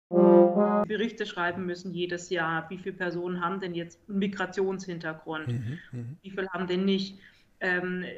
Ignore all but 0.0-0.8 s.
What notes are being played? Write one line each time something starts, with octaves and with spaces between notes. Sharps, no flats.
F3 G3
F#3 G#3